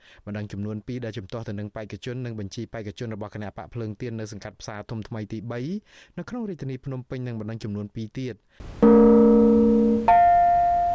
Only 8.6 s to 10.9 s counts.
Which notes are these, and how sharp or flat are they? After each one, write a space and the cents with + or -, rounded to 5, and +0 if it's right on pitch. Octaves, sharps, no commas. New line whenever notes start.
A3 +0 C#4 +40 A#4 +20
F5 +0 A5 +40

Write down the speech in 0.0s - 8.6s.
បណ្ដឹងចំនួន2ដែលជំទាស់ទៅនឹងបេក្ខជននិងបញ្ជីបេក្ខជនរបស់គណៈបកភ្លឹងទៀននៅសង្កាត់ផ្សារធំថ្មីទី 3នៅក្នុងរាជធានីភ្នំពេញនិងបណ្ដឹងចំនួន2ទៀត